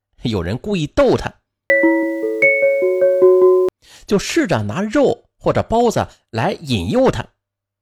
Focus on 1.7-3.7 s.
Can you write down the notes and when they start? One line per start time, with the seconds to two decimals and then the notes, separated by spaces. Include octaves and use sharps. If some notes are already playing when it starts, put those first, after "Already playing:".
Already playing: E4 C#5 B6
1.83 E4
2.03 E4
2.23 A4
2.42 C#5 C#7
2.62 C#5
2.82 F#4
3.01 C#5
3.22 F#4
3.42 F#4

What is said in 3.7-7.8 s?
就试着拿肉或者包子来引诱他，